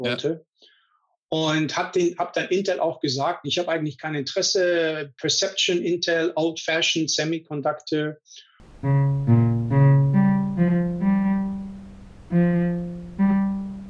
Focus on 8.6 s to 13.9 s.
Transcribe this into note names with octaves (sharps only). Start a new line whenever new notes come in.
C#3
A#2
C#3
G3
F3
G3
F3
G3